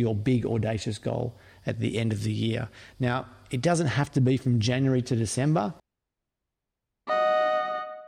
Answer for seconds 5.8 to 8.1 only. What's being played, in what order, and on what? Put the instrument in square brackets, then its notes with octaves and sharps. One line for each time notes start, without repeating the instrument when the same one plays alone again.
[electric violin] D#5 F#5